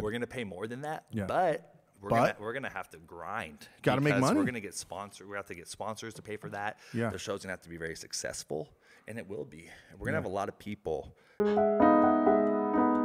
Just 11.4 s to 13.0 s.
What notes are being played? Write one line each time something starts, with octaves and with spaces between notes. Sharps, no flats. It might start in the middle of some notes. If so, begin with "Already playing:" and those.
Already playing: G#3
E5 F#5
B3 D#4 D#5 F5
E5 F#5
G#3 E5 F#5
B3 D#4